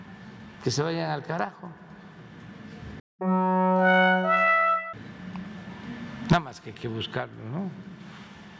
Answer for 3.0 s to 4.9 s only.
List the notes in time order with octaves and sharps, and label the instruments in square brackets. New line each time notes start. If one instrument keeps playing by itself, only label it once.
[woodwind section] F#3
[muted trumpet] F#5
E5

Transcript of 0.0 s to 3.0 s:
que se vayan al carajo.